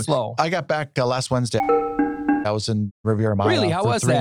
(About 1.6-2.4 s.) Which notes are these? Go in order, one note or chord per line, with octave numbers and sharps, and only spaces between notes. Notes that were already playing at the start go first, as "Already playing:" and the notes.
Already playing: D4 G5
A#4
D4
D4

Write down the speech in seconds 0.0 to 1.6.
the flow. I got back uh, last Wednesday.